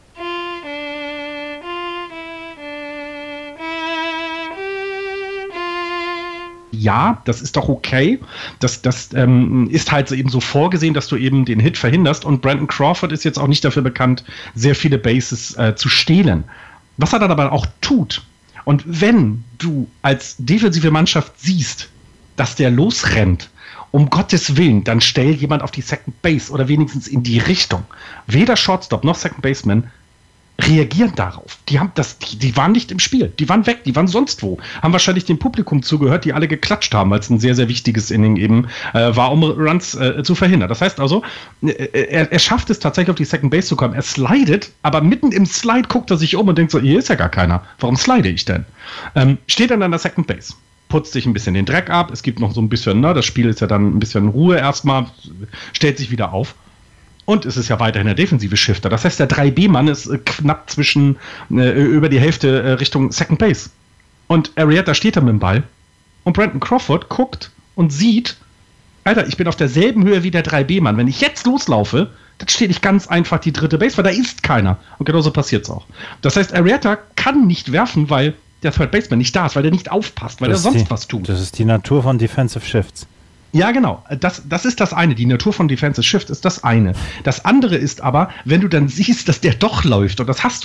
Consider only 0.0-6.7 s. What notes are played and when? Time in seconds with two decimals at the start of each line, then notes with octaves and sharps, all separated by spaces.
0.18 F4
0.66 D4
1.64 F4
2.12 E4
2.60 D4
3.58 E4
4.55 G4
5.52 F4